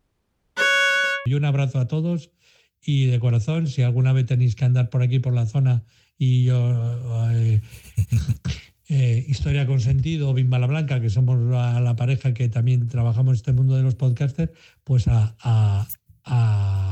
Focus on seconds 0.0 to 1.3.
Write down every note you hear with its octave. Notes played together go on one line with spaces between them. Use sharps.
C#5 F#6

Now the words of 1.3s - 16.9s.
Y un abrazo a todos y de corazón, si alguna vez tenéis que andar por aquí, por la zona y yo... Eh, eh, Historia con Sentido o Bimbala Blanca, que somos la, la, pareja que también trabajamos en este mundo de los podcasters, pues a, a, a